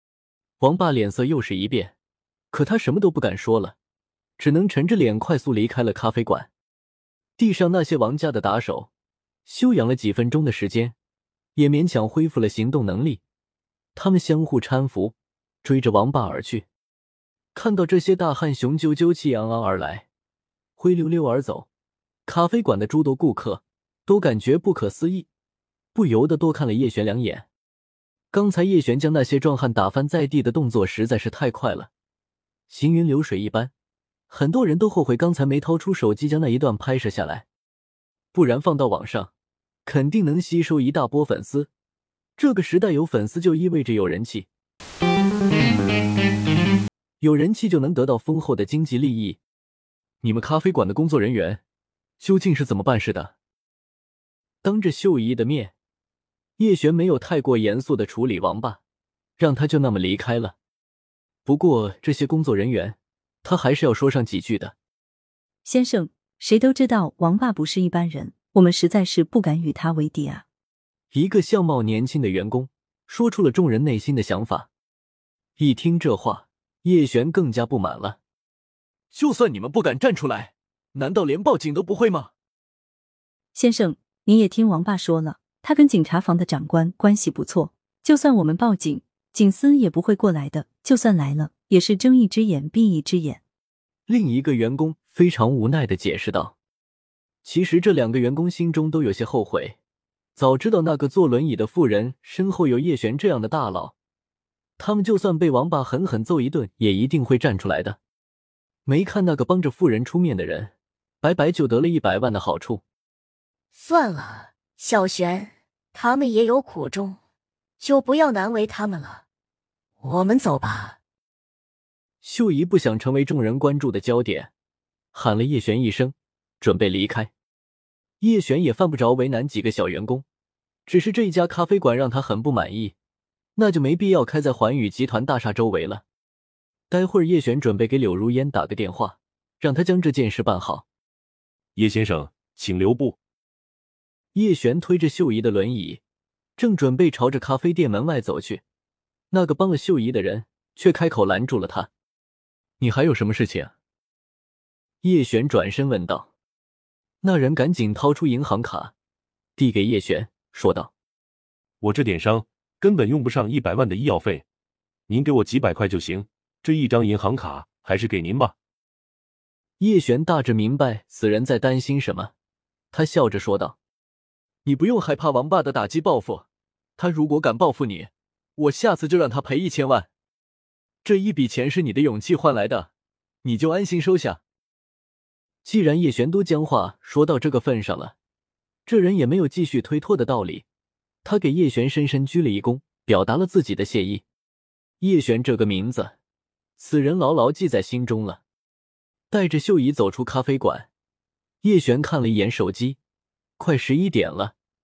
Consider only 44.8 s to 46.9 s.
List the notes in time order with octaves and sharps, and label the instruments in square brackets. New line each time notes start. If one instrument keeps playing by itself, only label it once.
[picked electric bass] F3 [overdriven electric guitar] G4
[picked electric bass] G3
G#3
G3
[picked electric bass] D#3 [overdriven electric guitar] G#3
[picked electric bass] C3 [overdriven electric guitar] A#3
[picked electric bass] G#2
G2
[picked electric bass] G#2 [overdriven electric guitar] G#3
[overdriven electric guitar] G3
D#3
F3
G3